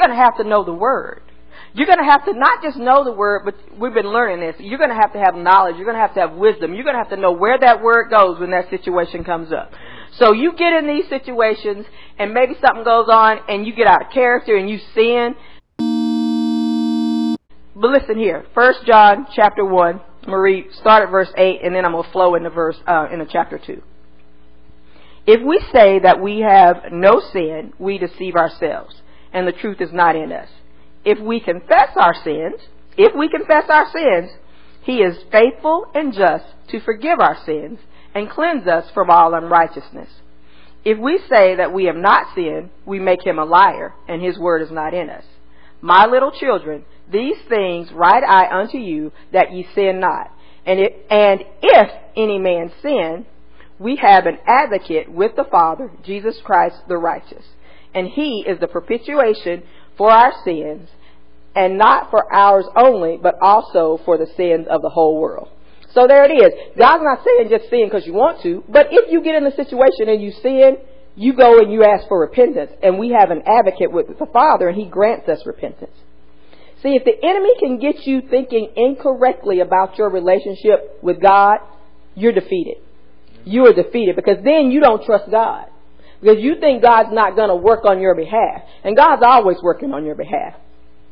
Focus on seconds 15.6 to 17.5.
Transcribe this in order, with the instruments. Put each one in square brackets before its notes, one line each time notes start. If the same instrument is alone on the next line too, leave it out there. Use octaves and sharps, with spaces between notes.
[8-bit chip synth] A#3 D#4